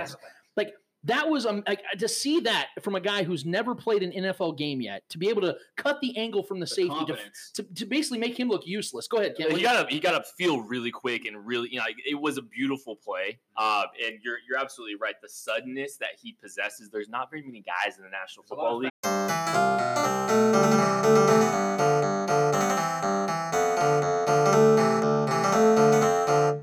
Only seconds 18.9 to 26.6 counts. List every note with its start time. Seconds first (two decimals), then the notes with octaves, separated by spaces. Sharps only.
19.04 G2 C5
19.28 E3 B4
19.47 E4
19.53 C2 F4
19.79 B2
19.96 D4
20.03 C2 C4
20.28 B2 A3
20.53 D2 G3
20.63 A3
20.72 G3
20.78 C3 E3
21.03 D2 A3
21.16 G3
21.28 C3 E3 A3
21.41 B3
21.53 G2
21.79 D3 F3
22.03 G2
22.28 D3 F3
22.53 G2 C4
22.61 B3
22.70 C4
22.77 E3
23.03 G2
23.28 E3
23.53 F2 B3
23.77 D3 F3
24.02 F2
24.27 D3 F3
24.46 G3
24.53 D2 A3
24.77 C3 E3
25.02 D2
25.27 C3 E3
25.44 G3
25.52 F2 A3
25.77 D3 F3
25.93 B3
26.01 F2 C4
26.27 D3 F3